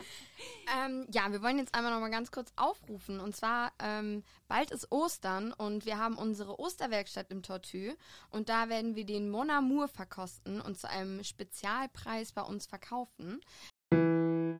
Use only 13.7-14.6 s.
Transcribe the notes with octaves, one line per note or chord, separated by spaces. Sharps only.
E3